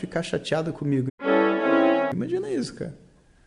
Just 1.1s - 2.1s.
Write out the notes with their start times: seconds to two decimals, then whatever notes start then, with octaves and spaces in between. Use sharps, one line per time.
1.23 G3 B3 C#4 E4 A4
1.59 D#3 G#3 C4 C#4 E4